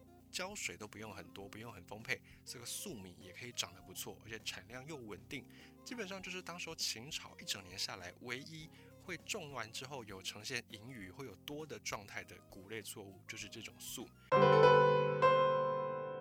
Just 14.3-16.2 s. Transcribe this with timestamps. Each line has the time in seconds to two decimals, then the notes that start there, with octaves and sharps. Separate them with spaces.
14.32 D3 G3 C5
14.42 B4
14.52 A4
14.63 B4
15.22 C5